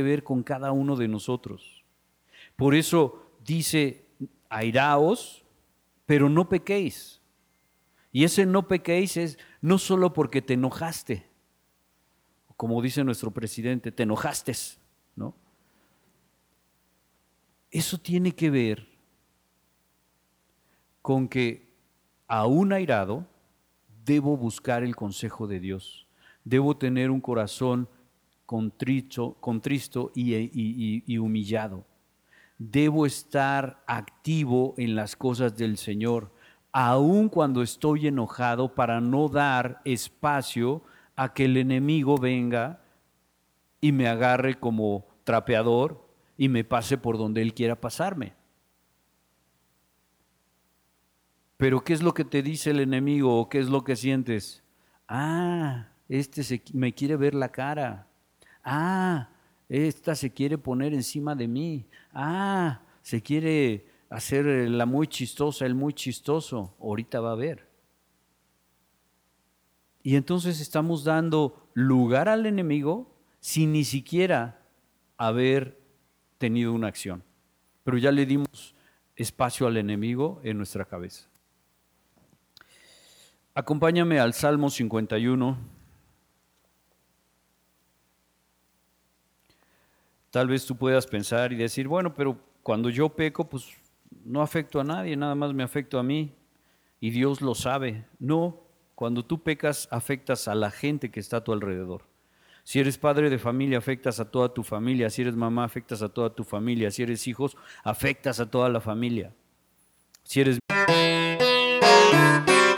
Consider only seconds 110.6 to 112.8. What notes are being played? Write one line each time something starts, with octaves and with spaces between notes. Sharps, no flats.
G3
E3
B3
F#3 G#3 A#3
D3 E4
G3 C4 F#4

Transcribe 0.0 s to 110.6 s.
ver con cada uno de nosotros. Por eso dice, airaos, pero no pequéis. Y ese no pequéis es no solo porque te enojaste, como dice nuestro presidente, te enojaste, ¿no? Eso tiene que ver con que aún airado debo buscar el consejo de Dios, debo tener un corazón contrito, contristo y, y humillado. Debo estar activo en las cosas del Señor, aun cuando estoy enojado, para no dar espacio a que el enemigo venga y me agarre como trapeador y me pase por donde él quiera pasarme. Pero ¿qué es lo que te dice el enemigo o qué es lo que sientes? Ah, este se, me quiere ver la cara. Ah, esta se quiere poner encima de mí. Ah, se quiere hacer la muy chistosa, el muy chistoso. Ahorita va a ver. Y entonces estamos dando lugar al enemigo sin ni siquiera haber tenido una acción. Pero ya le dimos espacio al enemigo en nuestra cabeza. Acompáñame al Salmo 51. Tal vez tú puedas pensar y decir, bueno, pero cuando yo peco, pues no afecto a nadie, nada más me afecto a mí. Y Dios lo sabe. No, cuando tú pecas, afectas a la gente que está a tu alrededor. Si eres padre de familia, afectas a toda tu familia. Si eres mamá, afectas a toda tu familia. Si eres hijos, afectas a toda la familia. Si eres